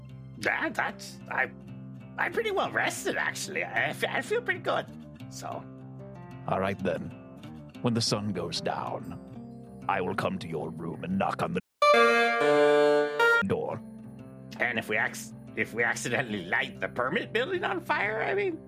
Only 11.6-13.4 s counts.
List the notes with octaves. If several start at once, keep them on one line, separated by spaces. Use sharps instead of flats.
D5
A#3
D3
A#4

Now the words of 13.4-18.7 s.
door. and if we ac- if we accidentally light the permit building on fire, I mean,